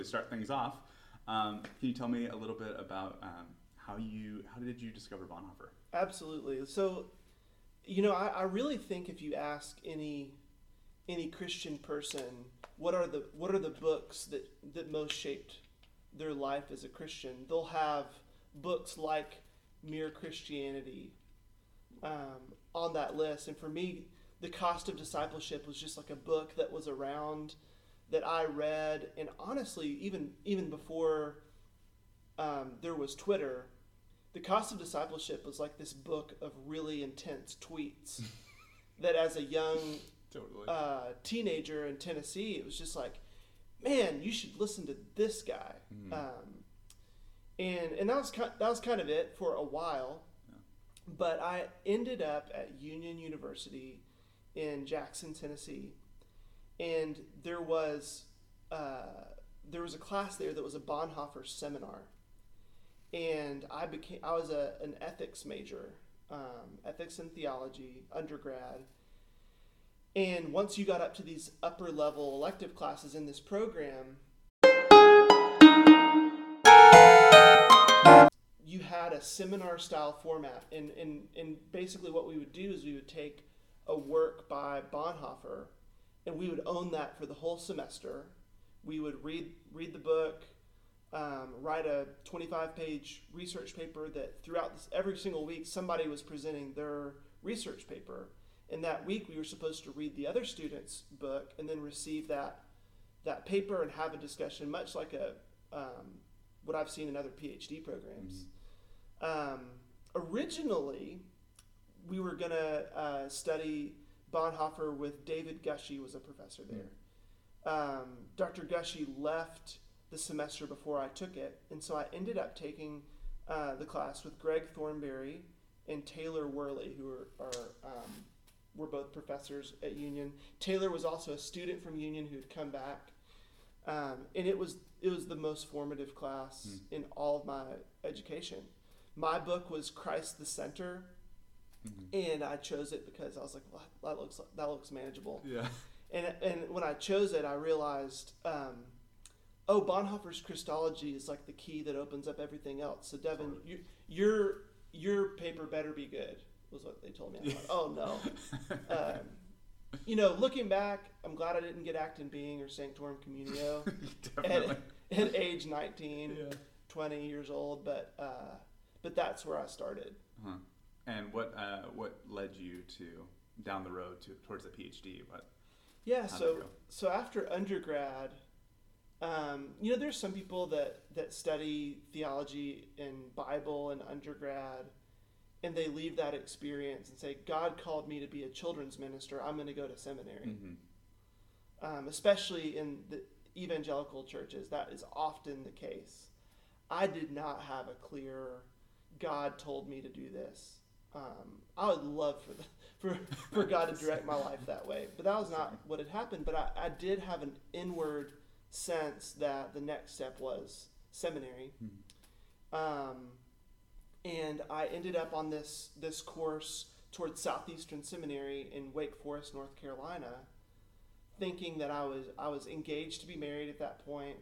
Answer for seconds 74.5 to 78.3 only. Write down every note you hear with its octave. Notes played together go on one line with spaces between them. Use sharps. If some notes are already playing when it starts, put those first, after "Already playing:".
C5
G#4
B5
D#4
D#4
A4 A#4 F#5 G#5 F6
B4 F5
D#5 G5
C6 D#6
C5
D#3 C#4 D4 F4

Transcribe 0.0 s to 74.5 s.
start things off. Um, can you tell me a little bit about um, how you how did you discover Bonhoeffer? Absolutely. So, you know, I, I really think if you ask any any Christian person, what are the what are the books that that most shaped their life as a Christian. They'll have books like Mere Christianity um, on that list. And for me, The Cost of Discipleship was just like a book that was around that I read. And honestly, even even before um, there was Twitter, The Cost of Discipleship was like this book of really intense tweets that as a young totally. uh, teenager in Tennessee, it was just like, man, you should listen to this guy. Mm-hmm. Um, and and that was kind, that was kind of it for a while. Yeah. But I ended up at Union University in Jackson, Tennessee, and there was uh, there was a class there that was a Bonhoeffer seminar, and I became I was a an ethics major, um, ethics and theology undergrad and once you got up to these upper level elective classes in this program,